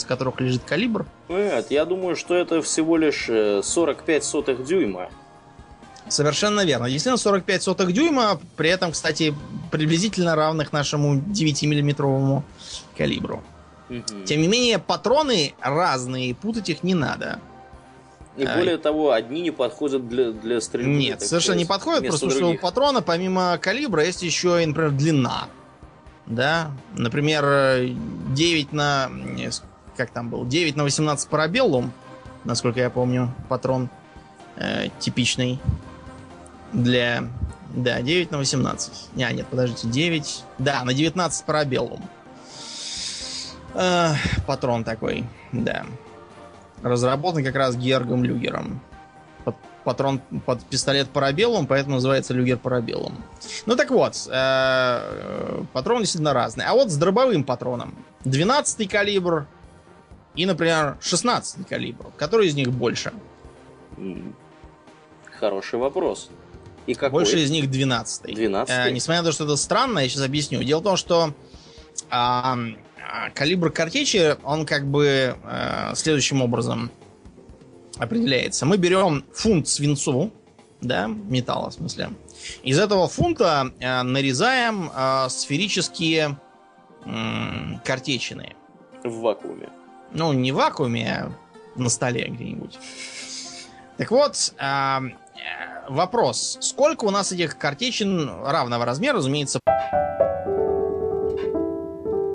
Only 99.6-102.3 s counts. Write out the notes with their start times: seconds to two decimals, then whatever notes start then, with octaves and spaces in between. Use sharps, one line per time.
99.67 E5 G5
99.93 D5 F#5
100.20 C#5 E5
100.46 G4
100.57 A4
100.68 G4
100.79 A4
100.90 G4
101.01 A4
101.11 G4
101.22 A4
101.33 G4
101.43 A4
101.54 E4 G4
102.05 A4
102.12 G4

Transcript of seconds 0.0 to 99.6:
из которых лежит калибр? Нет, я думаю, что это всего лишь 45 э, сотых дюйма. Совершенно верно. Действительно, 45 сотых дюйма, при этом, кстати, приблизительно равных нашему 9-миллиметровому калибру. Угу. Тем не менее, патроны разные, путать их не надо. И а, более того, одни не подходят для, для стрельбы. Нет, совершенно не подходят, просто других. что у патрона помимо калибра есть еще, например, длина. Да, например, 9 на... Как там был? 9 на 18 парабеллум, насколько я помню, патрон э, типичный для... Да, 9 на 18. Не, нет, подождите, 9... Да, на 19 парабеллум. Э, патрон такой, да. Разработан как раз Георгом Люгером. Под, патрон под пистолет парабеллум, поэтому называется Люгер парабеллум. Ну так вот, э, патроны действительно разные. А вот с дробовым патроном. 12 калибр и, например, 16 калибр. Который из них больше? Хороший вопрос. И какой? Больше из них 12. 12. Э, несмотря на то, что это странно, я сейчас объясню. Дело в том, что э, калибр картечи, он как бы э, следующим образом определяется. Мы берем фунт свинцу, да, металла в смысле. Из этого фунта э, нарезаем э, сферические э, картечины. В вакууме. Ну, не в вакууме, а на столе где-нибудь. Так вот, э, вопрос. Сколько у нас этих картечин равного размера, разумеется,